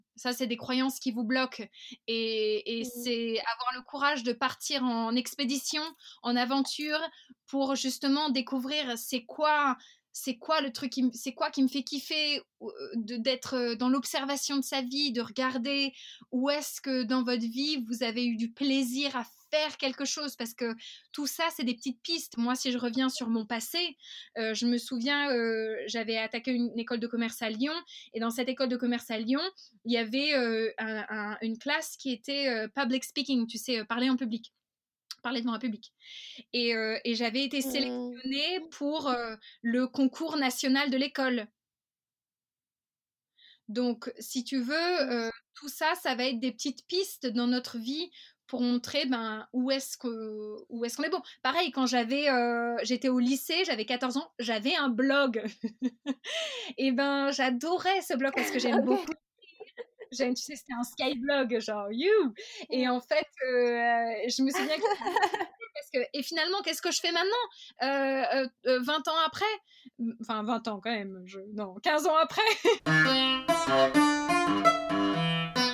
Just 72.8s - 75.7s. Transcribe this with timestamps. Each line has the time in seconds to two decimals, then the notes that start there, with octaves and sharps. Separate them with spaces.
72.86 D#3
73.05 C4
73.48 E4
73.67 C3
73.94 D4
74.29 F4
74.47 G2
74.65 E5
74.89 G2
75.13 E3
75.56 B3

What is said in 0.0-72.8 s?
Ça, c'est des croyances qui vous bloquent. Et, mmh. c'est avoir le courage de partir en expédition, en aventure, pour justement découvrir c'est quoi c'est quoi le truc qui c'est quoi qui me fait kiffer euh, d'être dans l'observation de sa vie de regarder où est-ce que dans votre vie vous avez eu du plaisir à faire quelque chose? Parce que tout ça c'est des petites pistes. Moi si je reviens sur mon passé euh, je me souviens euh, j'avais attaqué une, école de commerce à Lyon et dans cette école de commerce à Lyon il y avait une classe qui était public speaking tu sais parler en public parler devant un public. Et, euh, et j'avais été mmh. sélectionnée pour euh, le concours national de l'école. Donc, si tu veux, mmh. euh, tout ça, ça va être des petites pistes dans notre vie pour montrer ben où est-ce que où est-ce qu'on est bon. Pareil, quand j'avais j'étais au lycée, j'avais 14 ans, j'avais un blog. et ben j'adorais ce blog parce que j'aime beaucoup tu sais, c'était un skyblog, genre you. Et en fait, euh, je me souviens que parce que et finalement, qu'est-ce que je fais maintenant? Euh, euh, 20 ans après Enfin, 20 ans quand même. Je, non, 15 ans après.